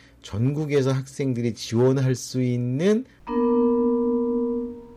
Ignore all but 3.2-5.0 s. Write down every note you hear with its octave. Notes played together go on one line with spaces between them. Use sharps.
A#3 B3 D4 A#4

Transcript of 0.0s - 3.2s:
전국에서 학생들이 지원할 수 있는